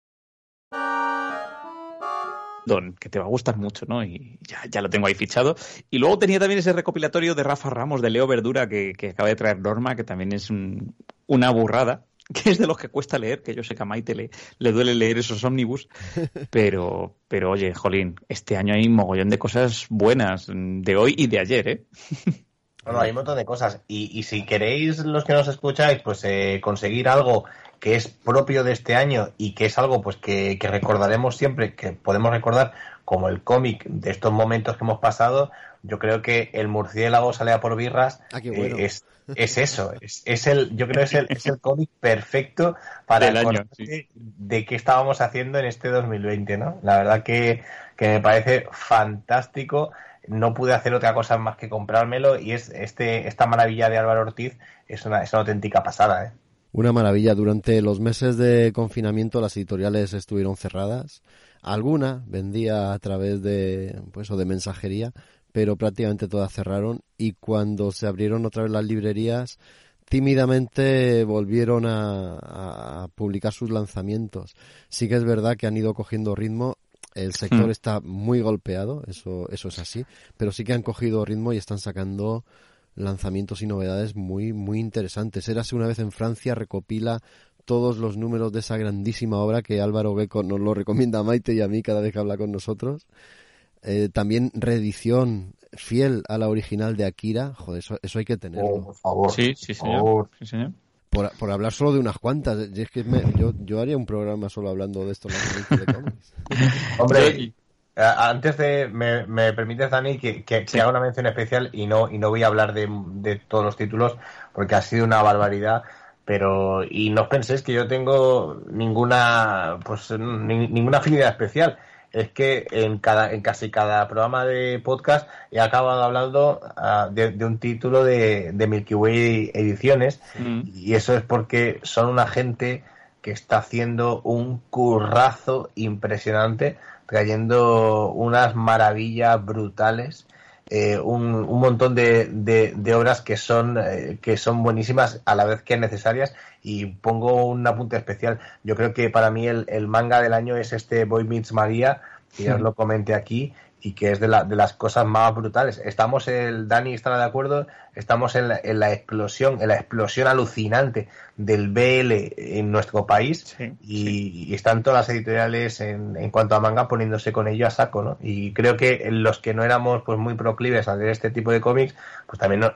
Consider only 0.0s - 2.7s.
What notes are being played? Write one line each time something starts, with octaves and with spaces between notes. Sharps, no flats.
C#4 A#4 D5 G5 A#5 F#6
D#5 F5 G#5
D4
E4
F#4 G#4 D5 F5
G#4